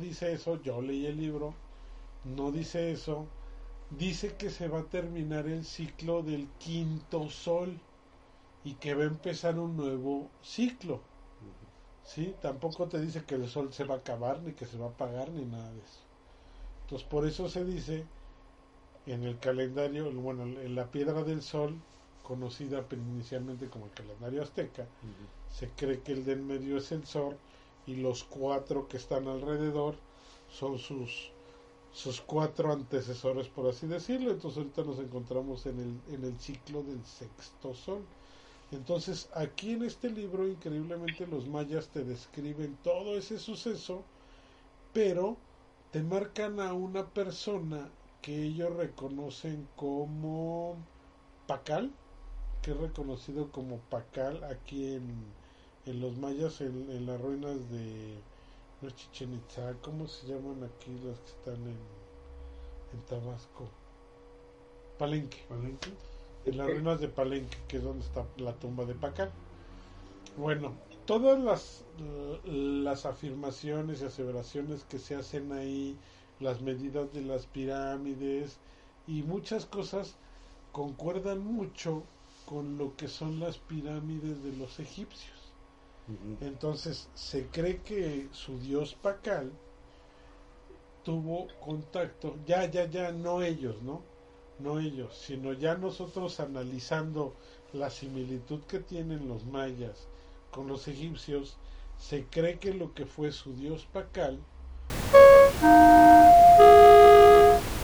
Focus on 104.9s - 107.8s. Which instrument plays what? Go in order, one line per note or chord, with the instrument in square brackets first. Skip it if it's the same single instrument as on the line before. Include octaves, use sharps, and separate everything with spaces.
[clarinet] C#5
[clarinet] D#4 [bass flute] F5
[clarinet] G#4